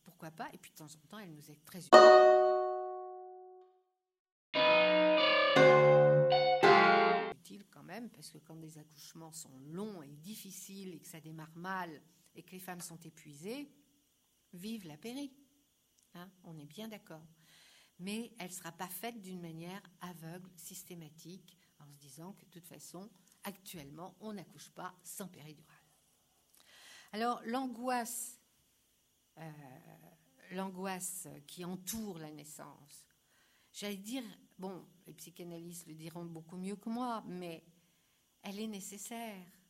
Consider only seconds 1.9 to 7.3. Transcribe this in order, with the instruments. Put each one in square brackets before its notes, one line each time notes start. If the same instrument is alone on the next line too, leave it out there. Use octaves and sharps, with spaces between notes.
[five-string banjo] F#4 D#5
[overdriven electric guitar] D#4 B4
C#5 D5
[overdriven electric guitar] D2 [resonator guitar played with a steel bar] F#4 C5
[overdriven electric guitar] F#5
[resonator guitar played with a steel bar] G#3 F4 G4 [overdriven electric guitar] A4 F5